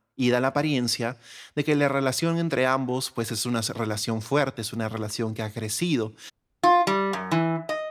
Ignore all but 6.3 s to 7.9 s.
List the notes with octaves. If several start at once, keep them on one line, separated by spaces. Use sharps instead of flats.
F4
G3
F#2
E3
D#5